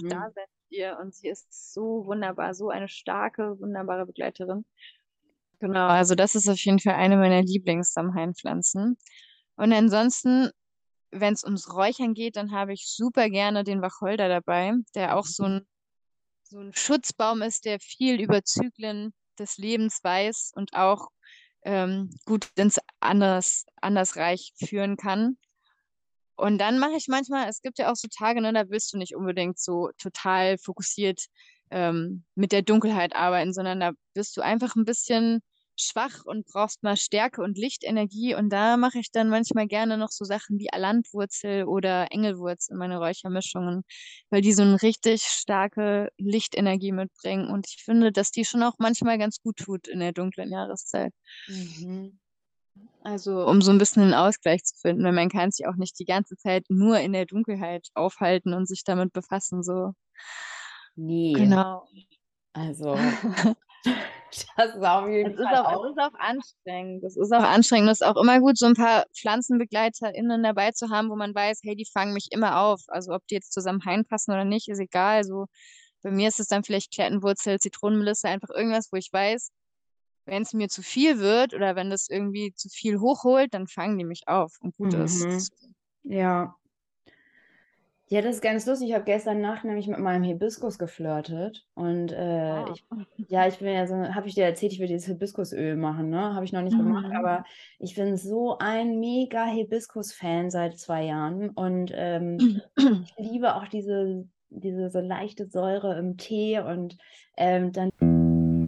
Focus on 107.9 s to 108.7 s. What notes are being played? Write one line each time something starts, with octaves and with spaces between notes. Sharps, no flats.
E2